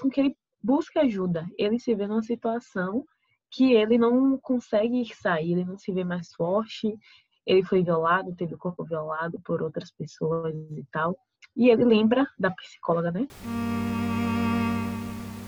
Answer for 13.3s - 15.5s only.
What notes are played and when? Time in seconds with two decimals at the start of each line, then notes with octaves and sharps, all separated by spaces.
13.43 G2 A#3